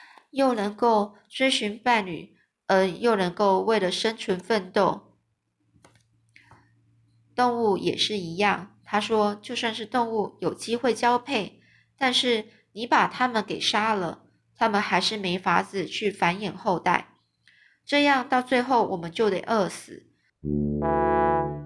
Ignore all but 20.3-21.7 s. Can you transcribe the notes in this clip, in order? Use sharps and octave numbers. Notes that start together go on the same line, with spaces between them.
D2
E3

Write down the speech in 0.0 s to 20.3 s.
又能够追寻伴侣，呃，又能够为了生存奋斗。动物也是一样。他说，就算是动物有机会交配，但是你把它们给杀了，它们还是没法子去繁衍后代。这样到最后，我们就得饿死。